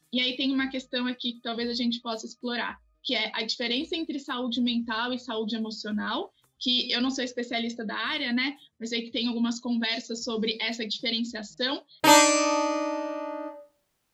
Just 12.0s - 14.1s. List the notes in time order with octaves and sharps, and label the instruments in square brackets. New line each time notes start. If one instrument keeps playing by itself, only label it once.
[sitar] D4 D#4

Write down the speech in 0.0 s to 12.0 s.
E aí tem uma questão aqui que talvez a gente possa explorar, que é a diferença entre saúde mental e saúde emocional, que eu não sou especialista da área, né? Mas sei que tem algumas conversas sobre essa diferenciação,